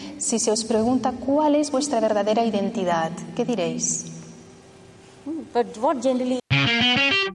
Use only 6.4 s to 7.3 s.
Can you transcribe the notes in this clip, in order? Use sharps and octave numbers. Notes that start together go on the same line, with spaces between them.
C#3
A#3
B3
C#4
G4